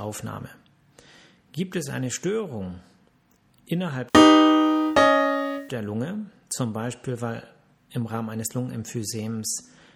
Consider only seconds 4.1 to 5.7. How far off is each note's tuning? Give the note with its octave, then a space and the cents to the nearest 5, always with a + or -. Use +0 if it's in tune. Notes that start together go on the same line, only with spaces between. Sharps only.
D#4 -5 G4 +10 B4 +0
C#4 +10 D#5 -5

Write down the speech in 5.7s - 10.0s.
der Lunge, zum Beispiel weil im Rahmen eines Lungenemphysiems